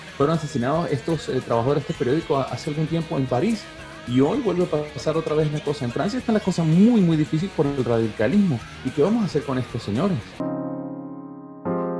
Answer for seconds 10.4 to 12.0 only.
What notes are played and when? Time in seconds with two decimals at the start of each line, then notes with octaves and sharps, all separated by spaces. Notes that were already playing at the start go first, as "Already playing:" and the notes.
Already playing: C#3 F3 C4 D#4
11.65 F3 G#3 C4 G4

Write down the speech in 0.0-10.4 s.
fueron asesinados estos eh, trabajadores de este periódico hace algún tiempo en París. Y hoy vuelve a pasar otra vez una cosa. En Francia está la cosa muy, muy difícil por el radicalismo. ¿Y qué vamos a hacer con estos señores?